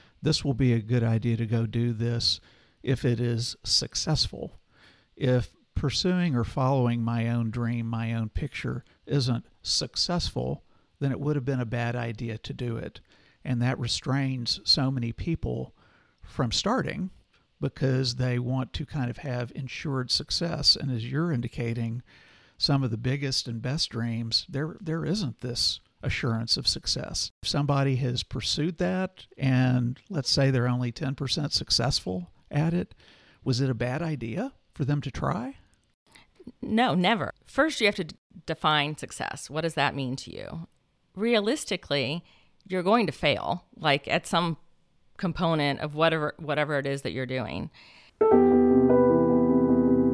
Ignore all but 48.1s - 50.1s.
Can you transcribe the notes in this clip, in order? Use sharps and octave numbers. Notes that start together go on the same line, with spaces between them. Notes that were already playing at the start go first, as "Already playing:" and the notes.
A4
E2 G4
E2
C3
C3 B4
E3
E2
C3
E2
C3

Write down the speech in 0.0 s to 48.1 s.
this will be a good idea to go do this if it is successful if pursuing or following my own dream, my own picture isn't successful, then it would have been a bad idea to do it. And that restrains so many people from starting because they want to kind of have ensured success. And as you're indicating, some of the biggest and best dreams, there there isn't this assurance of success. If somebody has pursued that and let's say they're only 10% successful at it, was it a bad idea? For them to try? No, never. First, you have to d- define success. What does that mean to you? Realistically, you're going to fail, like at some component of whatever whatever it is that you're doing.